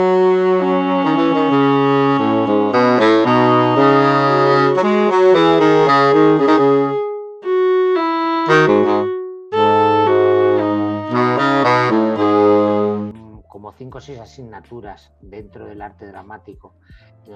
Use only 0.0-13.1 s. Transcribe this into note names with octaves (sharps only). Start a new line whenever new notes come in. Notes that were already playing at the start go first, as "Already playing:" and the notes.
Already playing: F#3
F#4
C#4
D#3
E3
D#3
C#3
A2
G#2
B2
A2
B2 D#4
C#3
F#4
F#3
G#3
F#3
E3 G#4
D#3
C#3
D#3
C#3 G#4
D#3
C#3
F#4
E4
D#3 F#4
G#2
G#2
G#2 A4
G#2 F#4
D#4
B2
C#3
B2
A2
G#2 G#4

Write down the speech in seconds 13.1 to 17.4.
como cinco o seis asignaturas dentro del arte dramático.